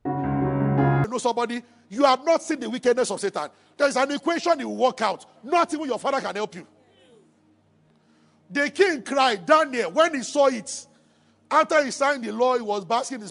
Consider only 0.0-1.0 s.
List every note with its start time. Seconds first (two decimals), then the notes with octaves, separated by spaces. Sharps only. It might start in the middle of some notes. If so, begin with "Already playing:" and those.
0.05 C#3 F#4
0.23 C#2
0.42 F#3
0.60 C#2
0.77 C#3 F4 G#4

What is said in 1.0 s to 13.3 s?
you know somebody, you have not seen the wickedness of Satan. There is an equation you work out. Not even your father can help you. The king cried, Daniel, when he saw it. After he signed the law, he was basking in his